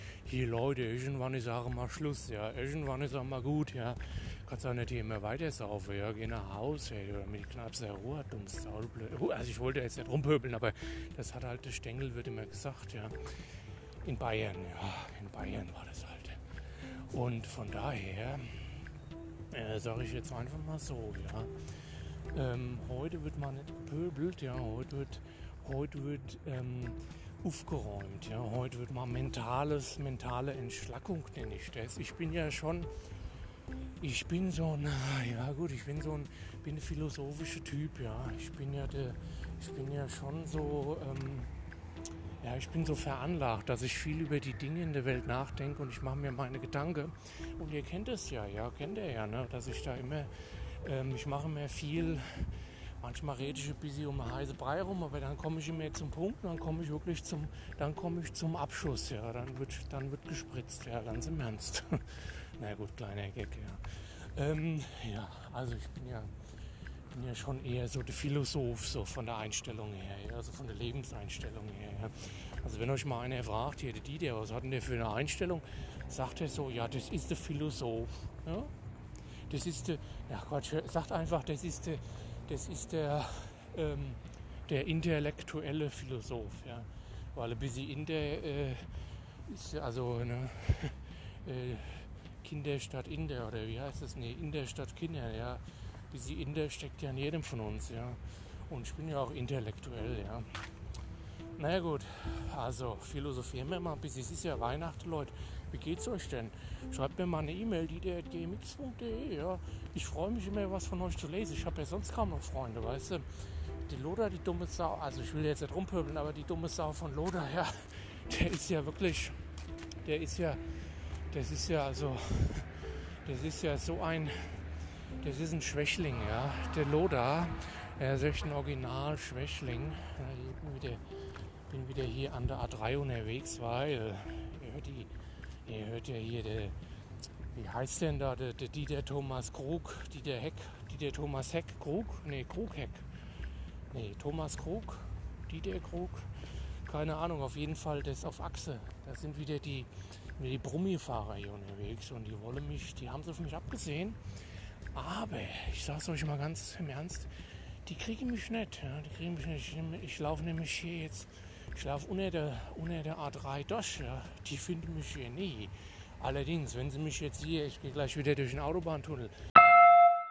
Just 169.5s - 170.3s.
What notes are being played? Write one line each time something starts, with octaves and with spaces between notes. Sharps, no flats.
F5 E6